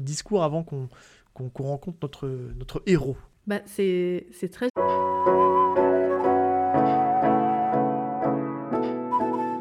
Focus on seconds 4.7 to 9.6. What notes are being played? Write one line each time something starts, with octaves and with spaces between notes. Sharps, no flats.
F#2 F#3 C#4 F#4 B4 B5
F#2 F#3 C#4 F#4 B4
F#2 F#3 C#4 F#4 B4 A5
E5
C#5
A5
F#2 F#3 C#4 F#4 B4 F#5
C#3 A3 E4 B4
C#3 A3 E4 B4
C#3 A3 E4 B4
C#3 A3 E4 B4
B2 B3 E4 A4
B5
B2 B3 E4 A4 A5
B5
A5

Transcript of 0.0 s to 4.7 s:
discours avant qu'on rencontre notre, héros? Bah, c'est très